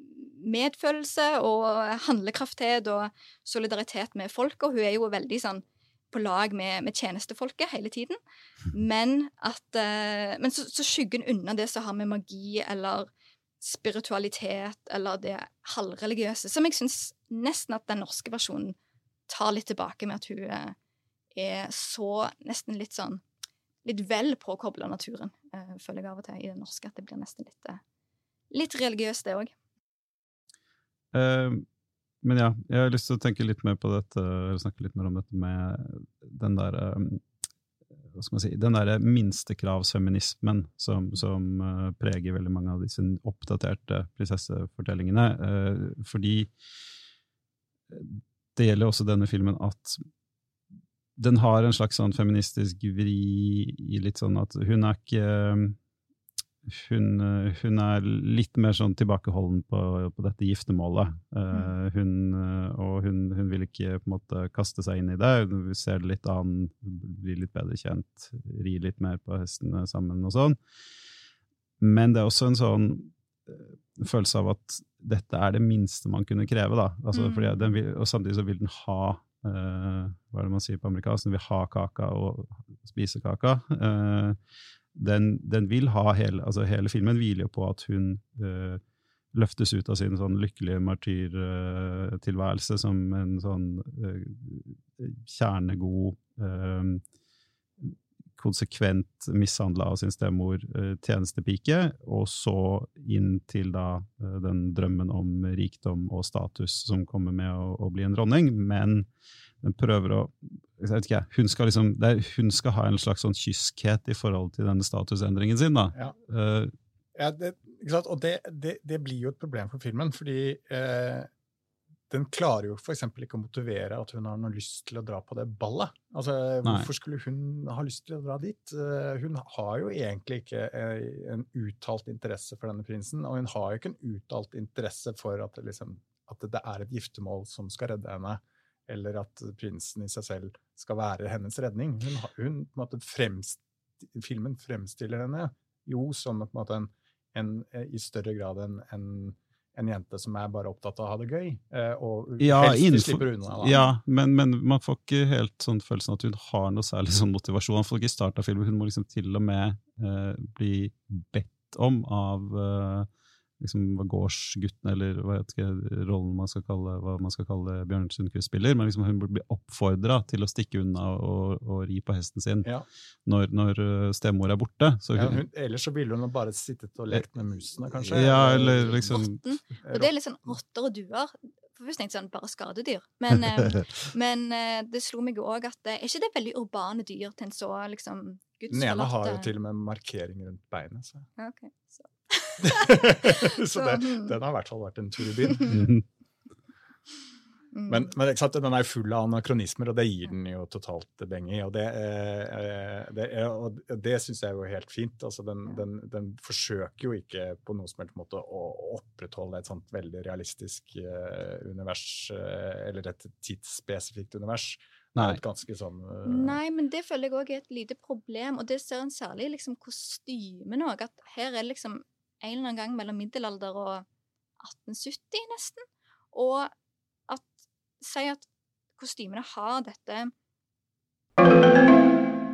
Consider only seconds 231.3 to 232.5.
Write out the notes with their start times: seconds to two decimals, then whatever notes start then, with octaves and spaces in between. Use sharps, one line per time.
231.38 E3 F3 A3 C4 F4
231.45 B4
231.50 A3 A4
231.63 B3 B4
231.75 C4 C5
231.88 A3 C4 E4 E5